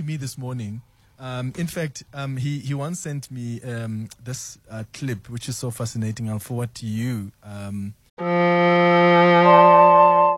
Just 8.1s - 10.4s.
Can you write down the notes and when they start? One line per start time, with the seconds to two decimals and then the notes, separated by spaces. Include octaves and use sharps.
8.23 F3 E6
9.43 D5 A5 C6